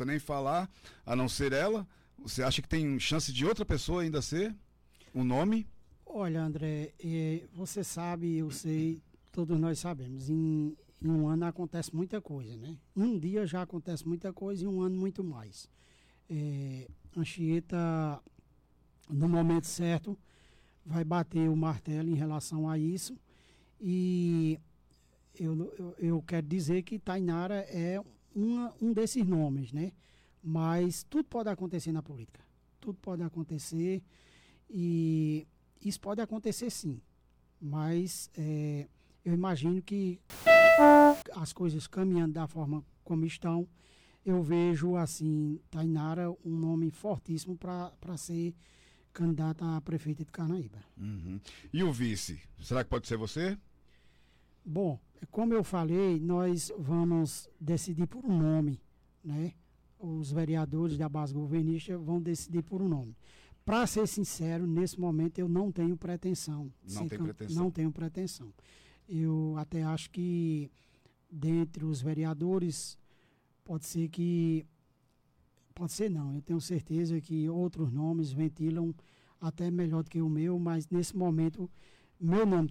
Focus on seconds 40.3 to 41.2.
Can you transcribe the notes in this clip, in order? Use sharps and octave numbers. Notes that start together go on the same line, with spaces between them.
E5
D4